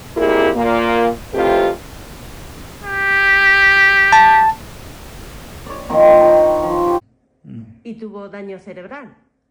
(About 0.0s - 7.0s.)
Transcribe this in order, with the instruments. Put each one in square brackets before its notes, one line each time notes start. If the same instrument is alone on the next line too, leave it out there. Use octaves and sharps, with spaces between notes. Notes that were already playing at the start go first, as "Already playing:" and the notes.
[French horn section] F2 A#2 E4 G4 G#4 A#4
A#2 A#3
F2 A2 C3 F4 G4 B4
[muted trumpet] G4
[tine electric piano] A5
[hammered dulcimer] C#5 D5
D#3 F3 A#3 C4
B4
D#4 C#5
F3
G4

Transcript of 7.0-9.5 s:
y tuvo daño cerebral,